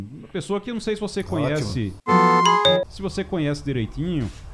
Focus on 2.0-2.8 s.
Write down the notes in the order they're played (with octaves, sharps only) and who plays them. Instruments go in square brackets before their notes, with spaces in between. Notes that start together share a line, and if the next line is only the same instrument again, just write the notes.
[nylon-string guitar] F3 F#3 A3 [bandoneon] B3 A4 [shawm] C6
[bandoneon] G#4 [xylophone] B5
[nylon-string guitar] D#3 F3 [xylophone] C#5